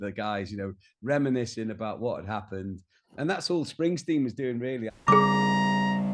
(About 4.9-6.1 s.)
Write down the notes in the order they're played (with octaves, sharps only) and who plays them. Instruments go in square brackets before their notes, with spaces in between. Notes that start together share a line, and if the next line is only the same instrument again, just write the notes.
[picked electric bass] C#3 G3 [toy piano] G#4 D6 [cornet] A#5